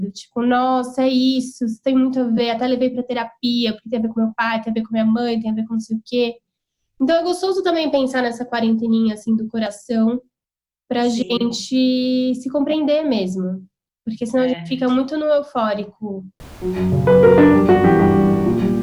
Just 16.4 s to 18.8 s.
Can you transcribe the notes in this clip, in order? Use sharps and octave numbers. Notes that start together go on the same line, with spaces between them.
F#3
F#2
C#3
F#2 B4
F#3 A#4
F#2 D4
G3
G2 F#4
E3 G4
G2 G4
G3
G2
A#2
G3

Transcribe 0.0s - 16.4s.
Do tipo, nossa, é isso, isso tem muito a ver. Até levei para terapia, porque tem a ver com meu pai, tem a ver com minha mãe, tem a ver com não sei o quê. Então é gostoso também pensar nessa quarenteninha assim do coração pra Sim. gente se compreender mesmo. Porque senão é. a gente fica muito no eufórico.